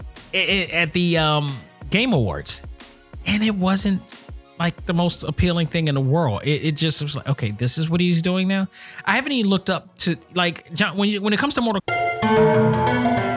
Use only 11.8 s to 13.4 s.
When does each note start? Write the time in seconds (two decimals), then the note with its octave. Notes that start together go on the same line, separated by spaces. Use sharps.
11.88 F5
12.22 A3
12.36 D#3
12.54 B2
12.73 F2
12.87 B3
13.05 F5
13.17 G3